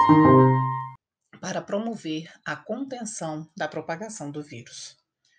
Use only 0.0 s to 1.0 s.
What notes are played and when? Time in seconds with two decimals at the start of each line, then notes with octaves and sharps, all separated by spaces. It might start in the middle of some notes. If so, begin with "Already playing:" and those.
Already playing: A#5 C6
0.09 D#3
0.25 C3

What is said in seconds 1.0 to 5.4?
para promover a contenção da propagação do vírus.